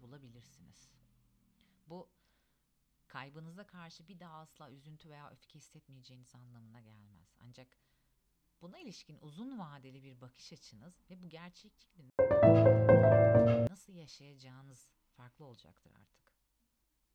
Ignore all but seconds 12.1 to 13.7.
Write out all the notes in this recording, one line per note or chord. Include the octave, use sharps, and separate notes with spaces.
C5
D5
A2 E3 E5
C5
A2 E3 C5
E5
D5
A#2 D5